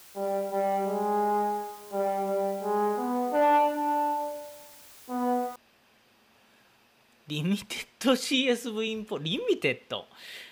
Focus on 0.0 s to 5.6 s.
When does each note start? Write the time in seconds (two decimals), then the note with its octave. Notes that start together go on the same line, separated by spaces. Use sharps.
0.16 G3
0.51 G3
0.86 G#3
1.92 G3
2.27 G3
2.62 G#3
2.98 B3
3.33 D4
3.68 D4
5.09 B3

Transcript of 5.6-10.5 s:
リミテッド CSV インポリミテッド？